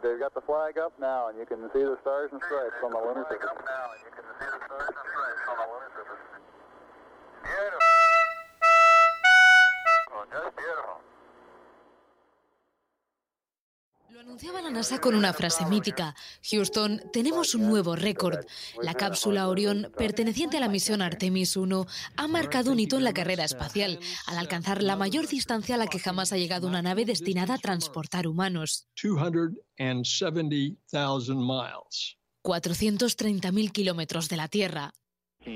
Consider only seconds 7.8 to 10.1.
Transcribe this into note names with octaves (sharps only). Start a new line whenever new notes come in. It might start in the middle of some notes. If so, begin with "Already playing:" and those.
Already playing: E5
E5
F#5
E5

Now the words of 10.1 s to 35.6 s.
Anunciaba la NASA con una frase mítica. Houston, tenemos un nuevo récord. La cápsula Orión, perteneciente a la misión Artemis 1, ha marcado un hito en la carrera espacial, al alcanzar la mayor distancia a la que jamás ha llegado una nave destinada a transportar humanos. 430.000 kilómetros de la Tierra.